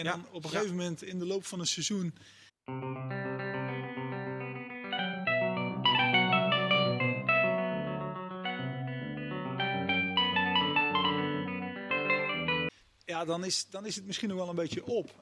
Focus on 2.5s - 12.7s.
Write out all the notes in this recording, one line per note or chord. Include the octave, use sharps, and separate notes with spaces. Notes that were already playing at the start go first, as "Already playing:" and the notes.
C3
C3
C3
G3
C3
G3
C3
B3
B3
C3
G3
C3
B3
B3
B3
G3
F#5
F#3 G5
F#3
B2 E5
F#3
B2 D5
C2
B2 B5
A5
B2 G5
F#3 F#5
C2 E5
C2
D5
F#3
C2 D5
B2
B2 C5
C2
B3 E5
F#3
B3
D2
F#3
F#3
F#3
F#3
B3 F#5
C3
C3
B3
D2
B3
F#3
C3
G3 G5
F#2
F#2 G5
F#2
B3 B5
F#2 A5
B3
B5
D3
D3 A5
F#2 C6
D3 B5
B3
F#2
B3
B3
G3
D3 C5
G3 C5
D4
E2 D5
D3 B4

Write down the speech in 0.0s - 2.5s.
En Ja. dan op een Ja. gegeven moment in de loop van een seizoen